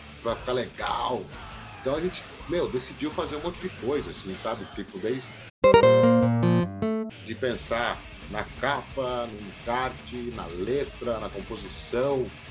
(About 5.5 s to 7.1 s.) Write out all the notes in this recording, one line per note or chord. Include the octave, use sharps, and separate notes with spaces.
G3 C5
A#4
A#2 C5
A#3
A#2
F3
G2
A3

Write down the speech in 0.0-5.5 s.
vai ficar legal. Então a gente, meu, decidiu fazer um monte de coisa, assim, sabe? Tipo, desde